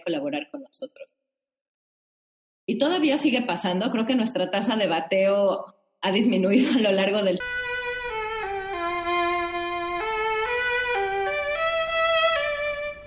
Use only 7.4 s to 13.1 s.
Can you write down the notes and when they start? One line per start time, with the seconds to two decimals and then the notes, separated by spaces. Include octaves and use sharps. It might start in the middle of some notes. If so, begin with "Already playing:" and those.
Already playing: B4
8.11 A4
8.43 G4
8.73 F4
9.05 F4
9.53 F4
10.00 A4
10.48 B4
10.95 G4
11.26 D5
11.58 E5
11.89 E5
12.36 D5